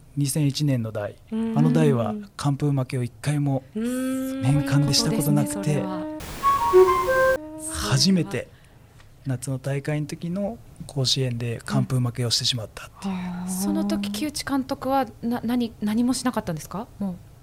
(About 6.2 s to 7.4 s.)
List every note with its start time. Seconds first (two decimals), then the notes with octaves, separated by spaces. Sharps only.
6.44 C#6
6.60 A#5
6.73 F#4
6.87 C6
7.07 C5